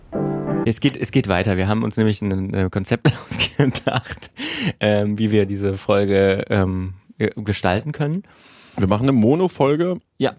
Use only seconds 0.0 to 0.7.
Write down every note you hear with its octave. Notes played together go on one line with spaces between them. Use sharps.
D3 G3 C4 E4
E3 G3 D4